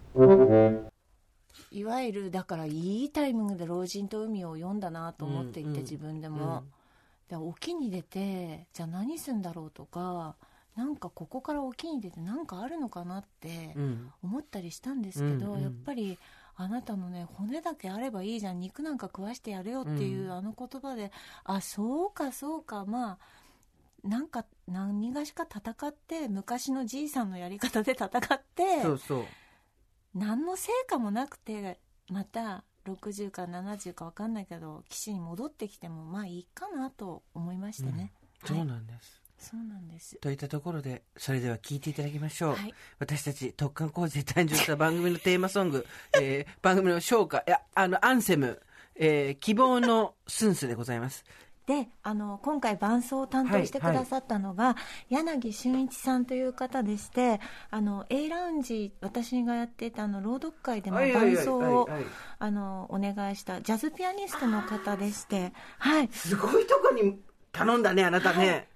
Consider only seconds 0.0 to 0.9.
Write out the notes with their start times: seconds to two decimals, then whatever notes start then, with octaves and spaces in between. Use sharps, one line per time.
0.17 C3
0.27 G3
0.36 C3
0.45 A2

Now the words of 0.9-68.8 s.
いわゆる、だからいいタイミングで老人と海を読んだなと思っていて、うんうん自分でも。で沖に出て、じゃあ何するんだろうとか、なんかここから沖に出てなんかあるのかなって。思ったりしたんですけど、うんうんやっぱりあなたのね骨だけあればいいじゃん肉なんか食わしてやれよっていう、あの言葉であそうかそうかまあなんか何がしか戦って昔のじいさんのやり方で戦ってそうそう。何の成果もなくてまた60か70か分かんないけど岸に戻ってきてもまあいいかなと思いましてね、そうはいなんです。そうなんですといったところで、それでは聞いていただきましょう。はい私たち特艦工事で誕生した番組のテーマソング、えー番組の唱歌、いや、あの、アンセム、えー希望のスンスでございます。で、あの、今回伴奏を担当してくださったのが、柳俊一さんという方でして、あの、A ラウンジ、私がやっていたあの、朗読会でもはいはいはい伴奏をはいはい、あの、お願いした、ジャズピアニストの方でして、はい。すごいとこに頼んだね、あなたね。